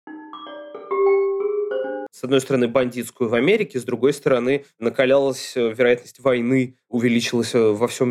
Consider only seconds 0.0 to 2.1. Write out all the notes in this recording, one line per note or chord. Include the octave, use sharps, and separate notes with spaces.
D#4
D6
D5
A4
G4
G5
G#4
C5
D4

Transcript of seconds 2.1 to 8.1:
С одной стороны, бандитскую в Америке, с другой стороны, накалялась вероятность войны, увеличилась во всем